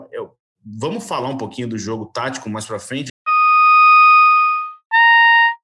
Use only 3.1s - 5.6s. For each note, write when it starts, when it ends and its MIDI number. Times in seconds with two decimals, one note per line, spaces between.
3.28 4.73 87
4.93 5.48 82